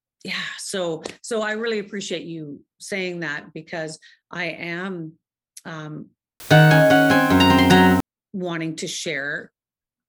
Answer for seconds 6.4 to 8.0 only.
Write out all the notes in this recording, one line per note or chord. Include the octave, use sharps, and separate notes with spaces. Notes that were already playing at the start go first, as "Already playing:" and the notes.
D#3 F#5
C#4 G#5
C#4 F#5
C4 G#5
F#2
A#5
C4
C6
F#3 A#5